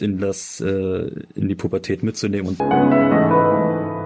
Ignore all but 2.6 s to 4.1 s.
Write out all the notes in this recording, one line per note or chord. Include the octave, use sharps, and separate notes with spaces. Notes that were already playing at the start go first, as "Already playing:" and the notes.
Already playing: C#2 C#3 G#3 B3 G#5
C#2 C#3 G#3 B3 F#5
E5
G#2 E3 A3 D#5
B4
G#2 E3 A3